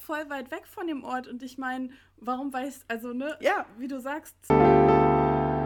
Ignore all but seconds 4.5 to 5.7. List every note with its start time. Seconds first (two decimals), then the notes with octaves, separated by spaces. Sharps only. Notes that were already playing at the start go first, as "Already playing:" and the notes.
Already playing: D2 D3 G3 B3 G4 A4
4.60 F4
4.65 G4
4.88 A4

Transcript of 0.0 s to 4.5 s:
voll weit weg von dem Ort. Und ich meine, warum weiß, also ne, Ja. wie du sagst,